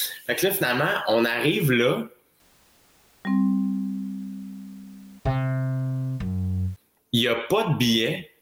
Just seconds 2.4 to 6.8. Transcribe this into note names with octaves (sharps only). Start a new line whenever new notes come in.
G3 C4
C3
F#2